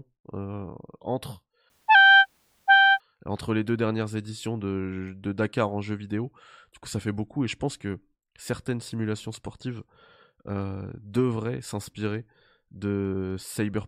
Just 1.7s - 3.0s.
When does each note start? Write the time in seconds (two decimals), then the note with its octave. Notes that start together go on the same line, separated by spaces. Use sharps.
1.89 A5
1.95 G5
2.68 G5